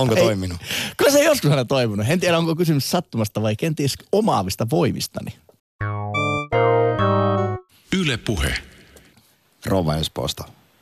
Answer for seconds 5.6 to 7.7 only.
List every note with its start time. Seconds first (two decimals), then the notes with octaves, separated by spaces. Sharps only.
5.81 G#2 C#6
6.14 D3 D6
6.53 A#2 D#4 A#4 C5 F5
6.99 G#2 G3 C#6 E6
7.37 F#4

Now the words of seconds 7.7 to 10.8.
Yle puhe. Rouva Espoosta.